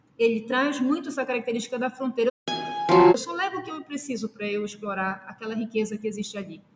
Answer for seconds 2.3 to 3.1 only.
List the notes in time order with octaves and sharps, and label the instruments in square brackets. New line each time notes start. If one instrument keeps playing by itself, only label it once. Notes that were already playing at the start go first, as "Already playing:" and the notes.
[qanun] G#5
F3 F#3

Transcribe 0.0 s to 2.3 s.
ele traz muito essa característica da fronteira.